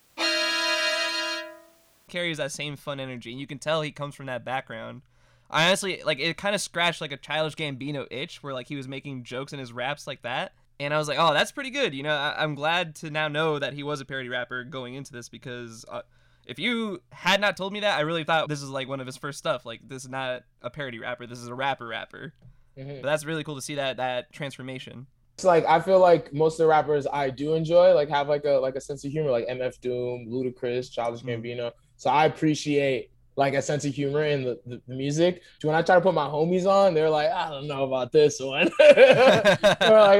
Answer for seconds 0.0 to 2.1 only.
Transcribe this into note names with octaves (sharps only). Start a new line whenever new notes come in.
E4 D#5 F6 G6 G#6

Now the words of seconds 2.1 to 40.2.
carries that same fun energy, and you can tell he comes from that background. I honestly like it. Kind of scratched like a childish Gambino itch, where like he was making jokes in his raps like that. And I was like, oh, that's pretty good. You know, I- I'm glad to now know that he was a parody rapper going into this because uh, if you had not told me that, I really thought this is like one of his first stuff. Like this is not a parody rapper. This is a rapper rapper. Mhm. But that's really cool to see that that transformation. It's like I feel like most of the rappers I do enjoy like have like a like a sense of humor, like MF Doom, Ludacris, Childish Mhm. Gambino. So I appreciate like a sense of humor in the, the, the music. When I try to put my homies on, they're like, I don't know about this one. they're like,